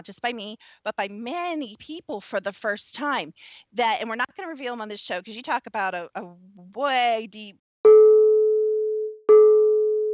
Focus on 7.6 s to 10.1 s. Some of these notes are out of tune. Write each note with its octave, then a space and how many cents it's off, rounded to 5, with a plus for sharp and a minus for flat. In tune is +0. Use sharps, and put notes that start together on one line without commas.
A4 -35
A4 -45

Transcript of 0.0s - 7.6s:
just by me but by many people for the first time that and we're not going to reveal them on this show because you talk about a, a way deep